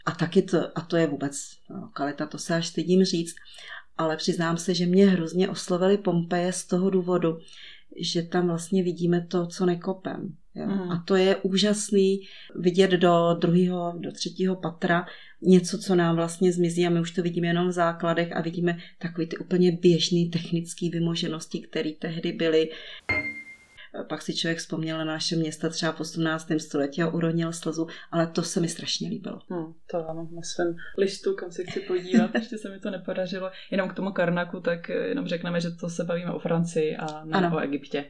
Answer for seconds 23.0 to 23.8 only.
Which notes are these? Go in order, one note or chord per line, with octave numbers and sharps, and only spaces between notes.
C7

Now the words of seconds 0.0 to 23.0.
A taky to, a to je vůbec lokalita, to se až stydím říct ale přiznám se, že mě hrozně oslovili Pompeje z toho důvodu, že tam vlastně vidíme to, co nekopem. Jo? Mm. A to je úžasný vidět do druhého, do třetího patra něco, co nám vlastně zmizí a my už to vidíme jenom v základech a vidíme takové ty úplně běžné technické vymoženosti, které tehdy byly.